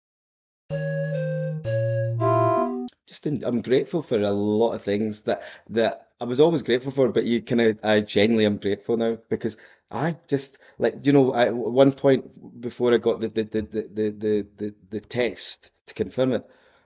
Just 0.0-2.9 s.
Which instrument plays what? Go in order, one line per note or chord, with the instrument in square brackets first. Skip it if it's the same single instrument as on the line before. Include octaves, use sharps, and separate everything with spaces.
[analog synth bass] D#3 [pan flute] C#5
[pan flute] C5
[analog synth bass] A#2 [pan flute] C#5
[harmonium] E4 F4 [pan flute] G4
[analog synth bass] B3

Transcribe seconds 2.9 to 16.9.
just in, I'm grateful for a lot of things that that I was always grateful for, but you kind of I genuinely am grateful now because I just like you know at one point before I got the the the the the, the, the test to confirm it.